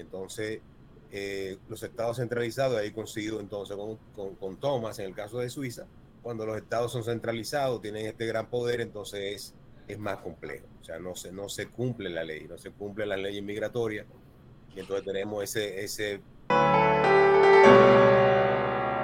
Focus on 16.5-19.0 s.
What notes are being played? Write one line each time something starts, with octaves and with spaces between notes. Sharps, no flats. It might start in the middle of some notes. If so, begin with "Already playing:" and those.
Already playing: D2 D3 F#3 C#4 E4 B4 C#5
A4
G4
A4
G4
A4
C#2 B2 G3 C#5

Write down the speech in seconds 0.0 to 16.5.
entonces, eh, los estados centralizados, ahí coincido entonces con, con, Thomas en el caso de Suiza, cuando los estados son centralizados, tienen este gran poder, entonces es, es más complejo. O sea, no se, no se cumple la ley, no se cumple la ley migratoria, y entonces tenemos ese, ese,